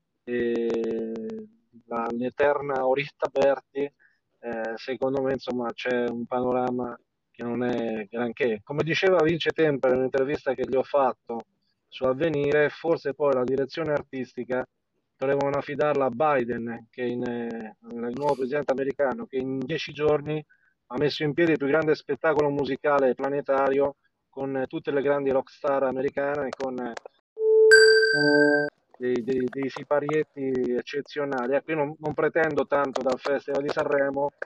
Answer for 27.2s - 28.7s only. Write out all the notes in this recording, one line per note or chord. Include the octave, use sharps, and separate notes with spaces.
A4
G6
D3